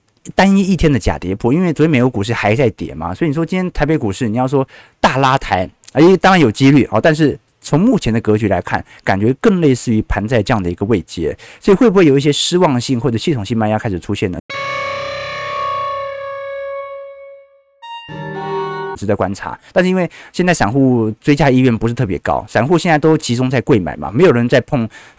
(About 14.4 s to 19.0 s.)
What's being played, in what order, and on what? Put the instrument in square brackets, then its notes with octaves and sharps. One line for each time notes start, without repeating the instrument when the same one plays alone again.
[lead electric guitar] C#5 D5
[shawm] A#5
[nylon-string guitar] D#3 G3 [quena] C#5 [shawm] A5
[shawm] F#4 [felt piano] G4 [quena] A#5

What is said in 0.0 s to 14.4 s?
单一一天的假跌破，因为昨天美国股市还在跌嘛。所以你说今天台北股市，你要说大拉抬，哎，当然有几率啊，但是。从目前的格局来看，感觉更类似于盘在这样的一个位阶，所以会不会有一些失望性或者系统性卖压开始出现呢？